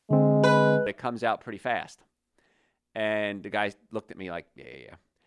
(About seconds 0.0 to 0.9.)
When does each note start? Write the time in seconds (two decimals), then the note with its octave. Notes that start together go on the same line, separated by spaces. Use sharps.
0.11 D3 G#3 C4
0.43 B4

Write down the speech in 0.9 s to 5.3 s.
It comes out pretty fast. And the guy looked at me like, yeah, yeah, yeah.